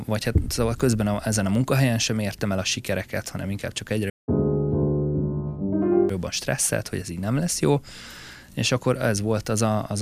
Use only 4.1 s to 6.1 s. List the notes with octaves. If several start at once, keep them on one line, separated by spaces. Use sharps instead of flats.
D2 G#3 G#4
D2
G#1
G2
D#4
F4
G4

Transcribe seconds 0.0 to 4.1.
vagy hát szóval közben a, ezen a munkahelyen sem értem el a sikereket, hanem inkább csak egyre